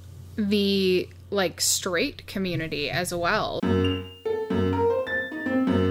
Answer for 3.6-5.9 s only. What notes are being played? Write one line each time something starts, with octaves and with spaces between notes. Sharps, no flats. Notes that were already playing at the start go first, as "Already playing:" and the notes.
F#2
F7
A4
F#2
A#4
C5
A6
D#4
C4
F#2